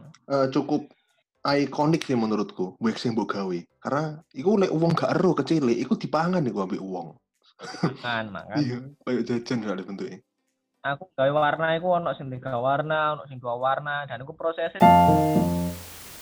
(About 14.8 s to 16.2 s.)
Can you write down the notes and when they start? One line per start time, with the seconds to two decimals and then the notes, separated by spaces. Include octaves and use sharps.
14.81 F2 F5 A5
15.08 D#3
15.35 F2